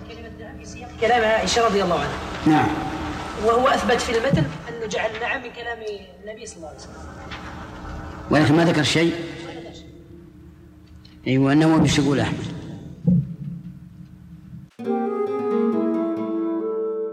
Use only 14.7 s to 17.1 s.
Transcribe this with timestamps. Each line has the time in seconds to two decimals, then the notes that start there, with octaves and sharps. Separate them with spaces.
14.79 B3
14.84 A#3 C4 G4
15.06 G#4
15.26 C4 G#4
15.39 B3
15.51 G#3 A#3
15.72 G#3 A#3 E4
15.94 G3 A3
16.17 G3 A3 E4
16.61 A4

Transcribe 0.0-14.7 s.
كلمة نعم في سياق كلام عائشة رضي الله عنها نعم وهو أثبت في المتن أنه جعل نعم من كلام النبي صلى الله عليه وسلم ولكن ما ذكر شيء أيوه النووي إيش يقول أحمد؟